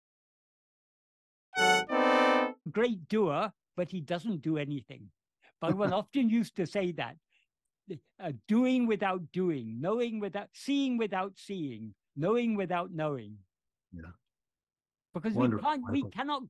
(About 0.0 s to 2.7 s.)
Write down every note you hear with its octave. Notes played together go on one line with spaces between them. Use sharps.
G#1 F#3 A4 F#5
B3 C4 D#4 A4 D5